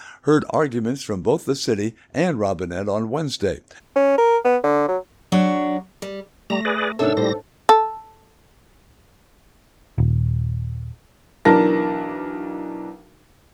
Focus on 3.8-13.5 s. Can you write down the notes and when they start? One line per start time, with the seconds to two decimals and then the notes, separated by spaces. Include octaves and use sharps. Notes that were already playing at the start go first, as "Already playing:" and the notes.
3.96 C#4
4.18 A#4
4.45 B3
4.64 D3
4.88 F#3
5.32 F#3 D4 C#5
6.02 G3
6.50 G3 A3 A#5 A#6
6.65 G#4 B4 D5
6.99 G#2 C3 D4 A4 A#4 C#5 E6
7.17 A2 G3 C5 A#6
7.69 A4
9.98 D#1
11.45 B1 E3 D4 A#4 A5 A#6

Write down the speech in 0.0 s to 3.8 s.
heard arguments from both the city and Robinette on Wednesday,